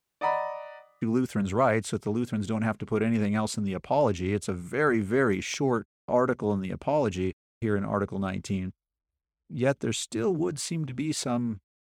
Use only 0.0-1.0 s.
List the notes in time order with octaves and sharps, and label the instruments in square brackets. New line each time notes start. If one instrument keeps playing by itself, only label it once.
[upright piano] D5 D#5 F#5 A#5 B5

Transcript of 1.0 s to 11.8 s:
you Lutherans write, so that the Lutherans don't have to put anything else in the apology, it's a very, very short article in the apology here in Article 19. Yet there still would seem to be some